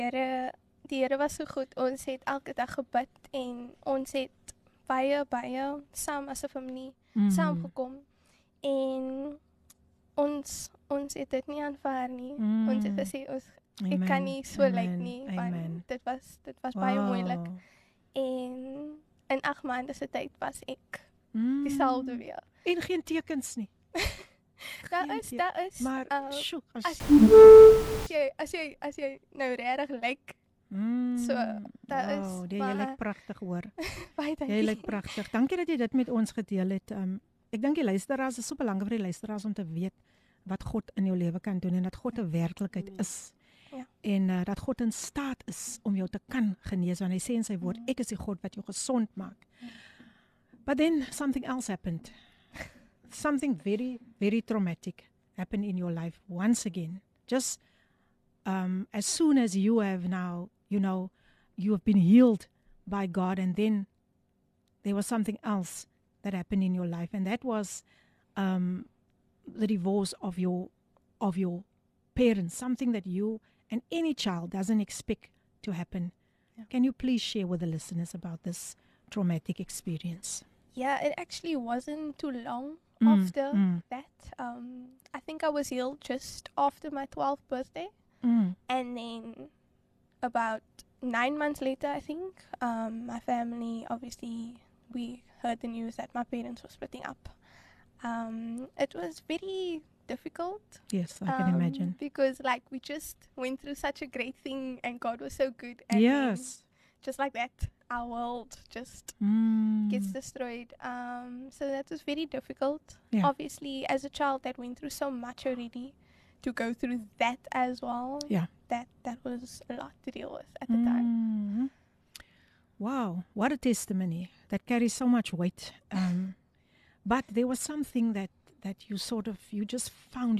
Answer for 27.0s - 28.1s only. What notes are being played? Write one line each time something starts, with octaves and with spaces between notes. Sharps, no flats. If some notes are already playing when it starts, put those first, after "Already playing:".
D4
A3
A4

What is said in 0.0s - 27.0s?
Here die Here was so goed. Ons het elke dag gebid en ons het baie baie saam as 'n familie Mm. saamgekom en ons ons het dit nie aanvaar nie. Mm. Ons het gesê ons ek Amen, kan nie so lyk amen, nie amen. want dit was dit was baie Wow. moeilik en in 8 maande se tyd was ek Mm. dieselfde weer. En geen tekens nie. Daar Geen is daar is Maar uh, sjoe, as